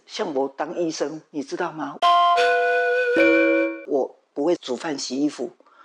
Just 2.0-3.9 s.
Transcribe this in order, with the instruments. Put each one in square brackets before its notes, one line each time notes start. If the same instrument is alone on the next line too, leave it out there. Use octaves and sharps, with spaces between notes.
[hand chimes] F5 [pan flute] C6
[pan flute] B4
[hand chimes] E4 C#5 D7